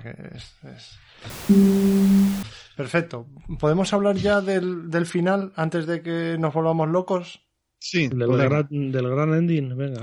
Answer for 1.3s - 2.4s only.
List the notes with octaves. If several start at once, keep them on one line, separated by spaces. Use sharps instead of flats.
G3